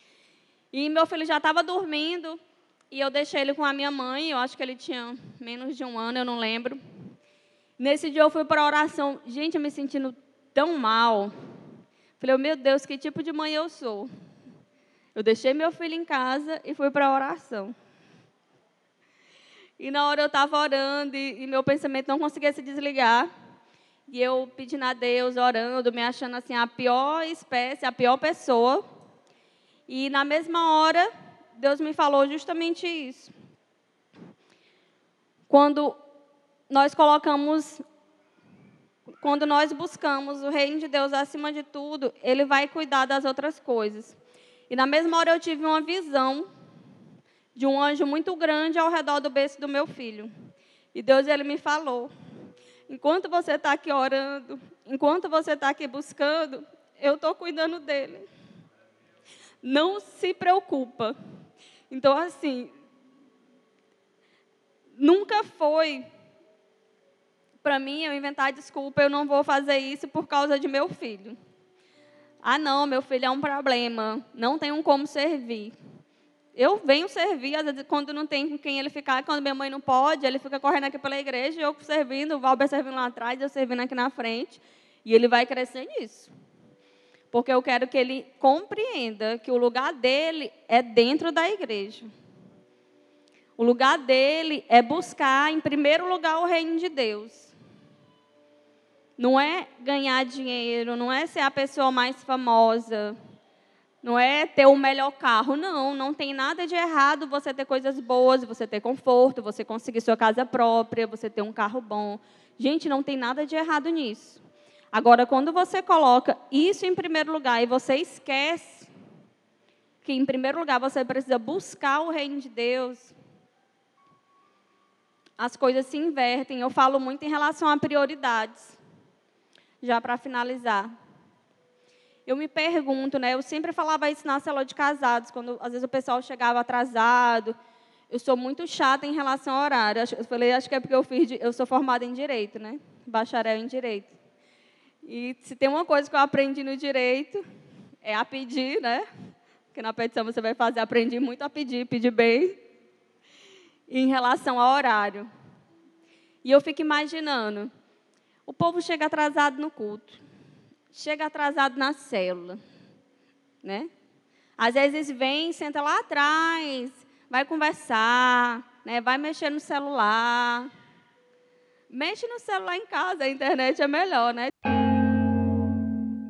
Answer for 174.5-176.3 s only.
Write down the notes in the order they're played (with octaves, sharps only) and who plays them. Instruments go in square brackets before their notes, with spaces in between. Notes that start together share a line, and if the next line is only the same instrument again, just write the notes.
[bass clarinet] F#2 [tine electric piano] A3 C4 [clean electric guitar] C5 G#5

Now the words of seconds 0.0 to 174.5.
E meu filho já estava dormindo e eu deixei ele com a minha mãe, eu acho que ele tinha menos de um ano, eu não lembro. Nesse dia eu fui para a oração, gente, eu me sentindo tão mal. Falei, meu Deus, que tipo de mãe eu sou? Eu deixei meu filho em casa e fui para a oração. E na hora eu estava orando e, e, meu pensamento não conseguia se desligar. E eu pedindo a Deus, orando, me achando assim a pior espécie, a pior pessoa. E na mesma hora, Deus me falou justamente isso. Quando nós colocamos, quando nós buscamos o reino de Deus acima de tudo, Ele vai cuidar das outras coisas. E na mesma hora eu tive uma visão de um anjo muito grande ao redor do berço do meu filho. E Deus ele me falou: enquanto você está aqui orando, enquanto você está aqui buscando, eu estou cuidando dele. Não se preocupa. Então, assim, nunca foi para mim eu inventar desculpa, eu não vou fazer isso por causa de meu filho. Ah, não, meu filho é um problema, não tenho como servir. Eu venho servir, às vezes, quando não tem com quem ele ficar, quando minha mãe não pode, ele fica correndo aqui pela igreja, eu servindo, o Valber servindo lá atrás, eu servindo aqui na frente. E ele vai crescer nisso. Porque eu quero que ele compreenda que o lugar dele é dentro da igreja. O lugar dele é buscar, em primeiro lugar, o reino de Deus. Não é ganhar dinheiro, não é ser a pessoa mais famosa Não é ter o melhor carro, não. Não tem nada de errado você ter coisas boas, você ter conforto, você conseguir sua casa própria, você ter um carro bom. Gente, não tem nada de errado nisso. Agora, quando você coloca isso em primeiro lugar e você esquece que, em primeiro lugar, você precisa buscar o reino de Deus, as coisas se invertem. Eu falo muito em relação a prioridades. Já para finalizar. Eu me pergunto, né? Eu sempre falava isso na célula de casados, quando às vezes o pessoal chegava atrasado. Eu sou muito chata em relação ao horário. Eu falei, acho que é porque eu fiz, eu sou formada em direito, né? Bacharel em direito. E se tem uma coisa que eu aprendi no direito é a pedir, né? Porque na petição você vai fazer, aprendi muito a pedir, pedir bem. em relação ao horário. E eu fico imaginando, o povo chega atrasado no culto chega atrasado na célula, né? Às vezes vem, senta lá atrás, vai conversar, né? Vai mexer no celular. Mexe no celular em casa, a internet é melhor, né?